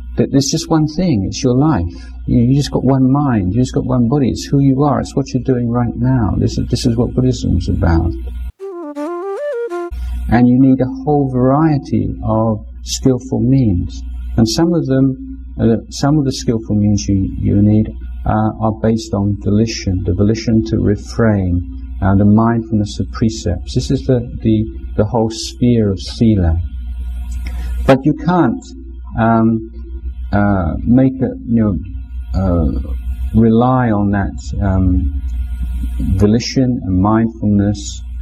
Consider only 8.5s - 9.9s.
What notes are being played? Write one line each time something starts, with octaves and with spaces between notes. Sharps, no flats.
G4
F4
D4
D4
F4
G4
D5
A#4
F4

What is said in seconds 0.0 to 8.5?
that there's just one thing, it's your life. You, you, just got one mind, you just got one body, it's who you are, it's what you're doing right now. This is, this is what Buddhism's about.